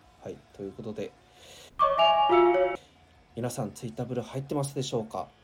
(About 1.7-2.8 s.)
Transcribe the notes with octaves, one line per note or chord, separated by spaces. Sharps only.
C#5 D#5 C#6 D6
E5 G#5 F7
F4 F#4 F5 E6 C#7
C#5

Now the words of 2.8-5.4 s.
皆さん Twitter ブル入ってますでしょうか、